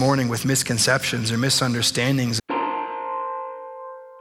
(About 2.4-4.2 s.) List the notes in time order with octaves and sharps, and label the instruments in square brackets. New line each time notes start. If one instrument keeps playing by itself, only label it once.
[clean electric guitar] A#4 C5 A5 A#5 C6